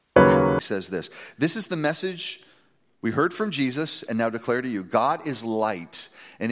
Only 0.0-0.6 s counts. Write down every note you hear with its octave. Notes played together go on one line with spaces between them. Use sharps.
D#2 C#3 F#3 A#3 B4 C#5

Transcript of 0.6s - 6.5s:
says this This is the message we heard from Jesus and now declare to you God is light, and